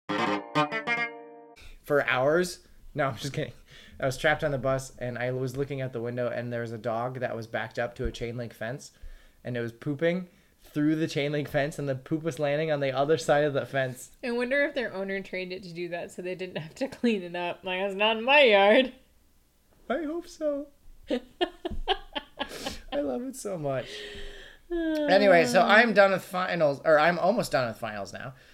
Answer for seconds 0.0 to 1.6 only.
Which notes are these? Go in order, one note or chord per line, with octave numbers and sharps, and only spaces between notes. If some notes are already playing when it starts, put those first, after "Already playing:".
G2
A2
G2
D3
A3
A#3
A#3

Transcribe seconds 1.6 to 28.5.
for hours. No, I'm just kidding. I was trapped on the bus, and I was looking out the window, and there was a dog that was backed up to a chain link fence, and it was pooping through the chain link fence, and the poop was landing on the other side of the fence. I wonder if their owner trained it to do that so they didn't have to clean it up. Like, it's not in my yard. I hope so. I love it so much. Anyway, so I'm done with finals, or I'm almost done with finals now,